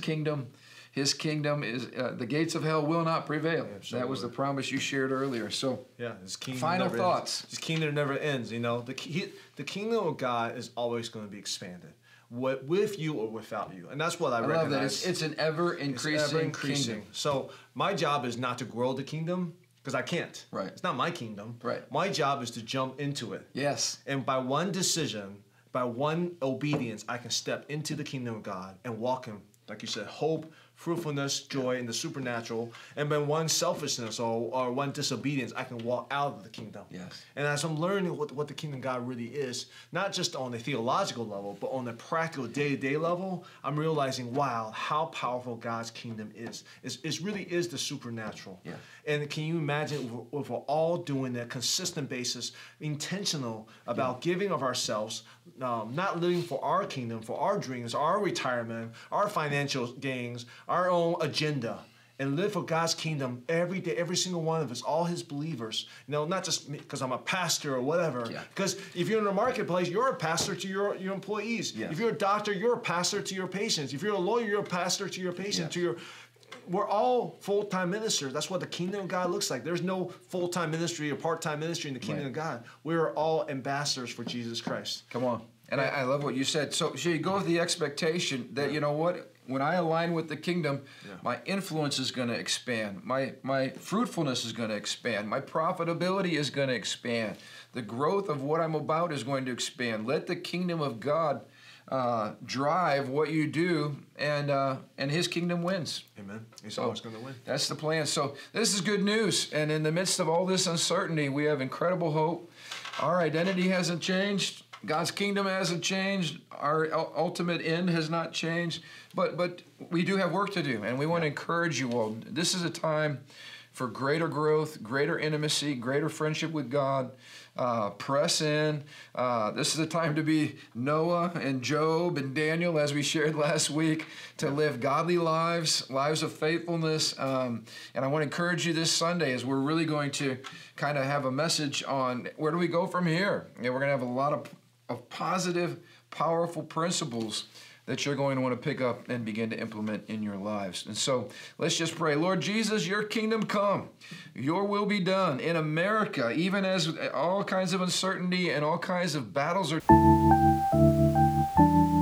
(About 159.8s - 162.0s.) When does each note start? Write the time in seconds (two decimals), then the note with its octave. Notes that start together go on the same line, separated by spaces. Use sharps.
159.89 E2 D3 A3 E4 A5
160.31 G5
160.72 E2 D3 A3 E4 E5
161.15 G5
161.56 E2 E3 G3 D4 A5